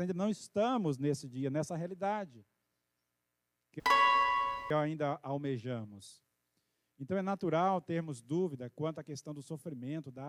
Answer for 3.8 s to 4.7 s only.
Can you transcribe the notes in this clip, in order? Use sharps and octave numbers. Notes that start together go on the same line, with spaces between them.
C#5 B5